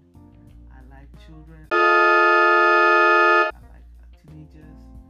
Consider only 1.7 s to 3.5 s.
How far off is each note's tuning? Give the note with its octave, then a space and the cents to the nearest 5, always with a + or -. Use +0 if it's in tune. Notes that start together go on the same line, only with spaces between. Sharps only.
F4 +5 A4 -20 D#5 +10